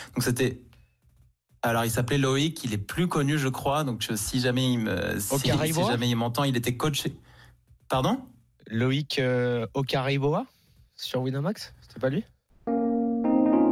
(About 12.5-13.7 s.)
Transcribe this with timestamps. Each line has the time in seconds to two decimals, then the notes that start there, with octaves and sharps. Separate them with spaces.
12.67 A#3 C#4
13.24 C4 D#4
13.46 D#4
13.53 C#4 F4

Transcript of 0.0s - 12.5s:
Donc c'était alors il s'appelait Loïc, il est plus connu, je crois. Donc je- si jamais il me si, si Caraibois jamais il m'entend, il était coaché. Pardon Loïc euh, Okariboa sur Winamax, c'était pas lui?